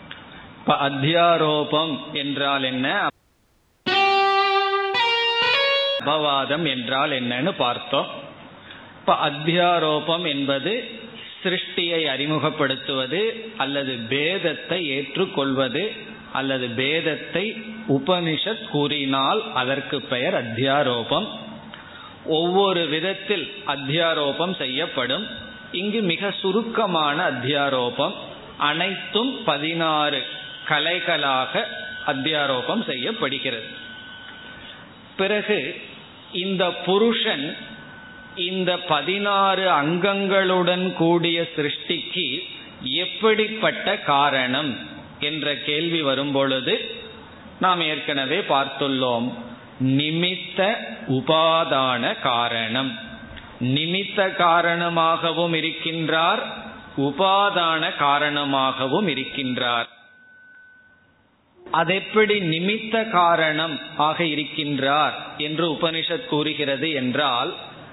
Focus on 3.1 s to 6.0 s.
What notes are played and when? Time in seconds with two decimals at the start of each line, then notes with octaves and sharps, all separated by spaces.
3.88 F#4
3.92 G4
4.94 B4
4.99 A#4
5.42 B4
5.53 C#5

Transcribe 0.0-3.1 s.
இப்ப அத்தியாரோபம் என்றால் என்ன?